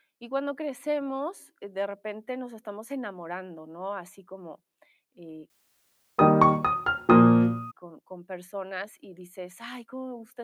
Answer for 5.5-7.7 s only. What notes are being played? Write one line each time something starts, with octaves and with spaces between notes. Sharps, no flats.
D#3 G3 A#3 D#6
C#6
D#6
F6
A#2 F3 A#3 D#6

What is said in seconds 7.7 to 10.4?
con, con, personas y dices, ay, cómo me gusta